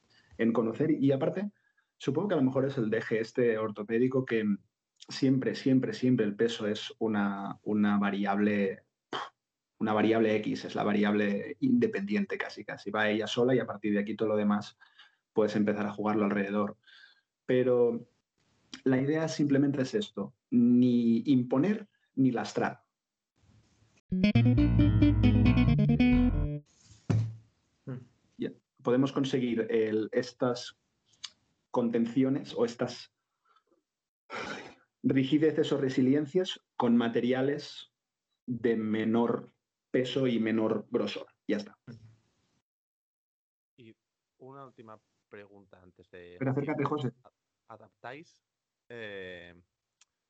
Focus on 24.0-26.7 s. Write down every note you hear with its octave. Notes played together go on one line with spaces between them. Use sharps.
F#3
G#3
A#2 A#3
B3
A#1 D4
G#2 D4
A#1 D4
G#2 B3
B3
A#1 B3
B3
D3 A#3
G#3
D2 A#3
B3
F1
D3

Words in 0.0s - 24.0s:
en, conocer y aparte, supongo que a lo mejor es el deje este ortopédico que, siempre, siempre, siempre el peso es una, variable una variable X, es la variable independiente casi, casi. Va ella sola y a partir de aquí todo lo demás puedes empezar a jugarlo alrededor. Pero la idea simplemente es esto, ni imponer ni lastrar.